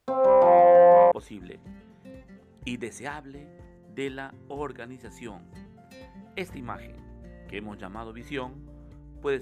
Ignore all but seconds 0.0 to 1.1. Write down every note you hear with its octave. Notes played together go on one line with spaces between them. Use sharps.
C4
G3
F3
F3
F3
G3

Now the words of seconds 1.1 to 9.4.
posible y deseable de la organización. Esta imagen, que hemos llamado visión, puede